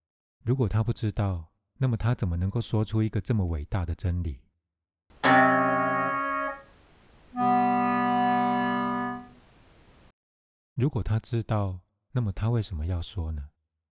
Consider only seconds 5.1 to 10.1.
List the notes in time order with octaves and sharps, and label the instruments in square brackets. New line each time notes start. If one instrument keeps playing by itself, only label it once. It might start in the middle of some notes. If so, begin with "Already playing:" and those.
[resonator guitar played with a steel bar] F#2 C3 [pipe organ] C#4 C#5 D#5
[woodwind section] C3 G3 B3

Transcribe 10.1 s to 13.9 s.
如果他知道，那么他为什么要说呢？